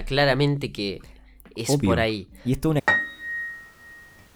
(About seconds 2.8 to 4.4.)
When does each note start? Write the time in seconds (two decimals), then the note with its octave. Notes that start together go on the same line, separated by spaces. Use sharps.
2.88 A#6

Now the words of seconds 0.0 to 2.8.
claramente que es Obvio. por ahí. Y es toda una